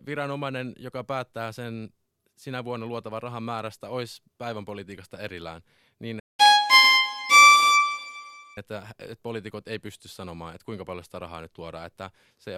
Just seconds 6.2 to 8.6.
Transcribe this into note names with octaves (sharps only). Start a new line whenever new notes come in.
G#5
C6
D6